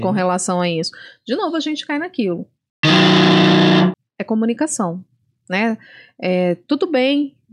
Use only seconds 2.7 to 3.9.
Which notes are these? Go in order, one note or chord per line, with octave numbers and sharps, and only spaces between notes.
D#3 F#3